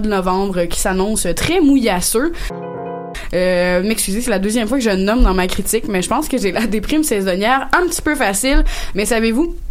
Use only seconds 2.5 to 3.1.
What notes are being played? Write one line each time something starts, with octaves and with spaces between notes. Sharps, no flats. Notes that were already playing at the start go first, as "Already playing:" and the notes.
Already playing: C#3 F3 B4
B4
C#3 F3 A#4
B4